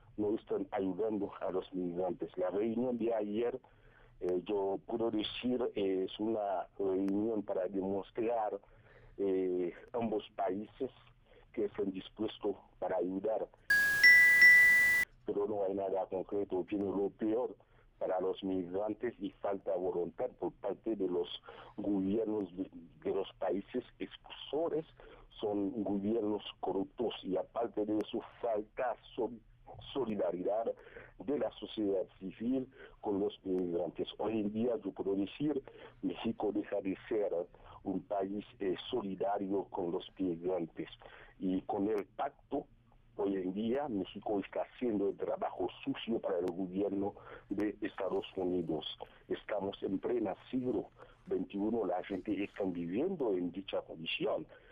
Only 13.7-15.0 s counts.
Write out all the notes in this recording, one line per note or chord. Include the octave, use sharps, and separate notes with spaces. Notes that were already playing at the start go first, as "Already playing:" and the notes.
Already playing: G#6
B6
B6